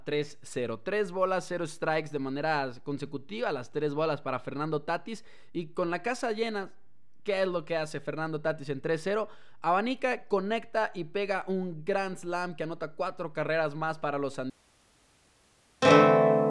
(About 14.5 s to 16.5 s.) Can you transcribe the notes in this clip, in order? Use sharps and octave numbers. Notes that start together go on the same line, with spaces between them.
D3 E3 A3 C4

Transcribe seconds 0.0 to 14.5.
3-0. 3 bolas, 0 strikes de manera consecutiva, las 3 bolas para Fernando Tatis. Y con la casa llena, ¿Qué es lo que hace Fernando Tatis en 3-0? Abanica, conecta y pega un Grand Slam que anota cuatro carreras más para los San